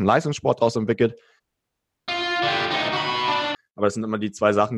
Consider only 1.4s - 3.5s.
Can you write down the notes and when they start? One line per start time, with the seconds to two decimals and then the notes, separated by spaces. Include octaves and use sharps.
2.09 F4
2.43 D3 G3
2.71 D2 D#4
2.92 F#4 B5
3.28 D4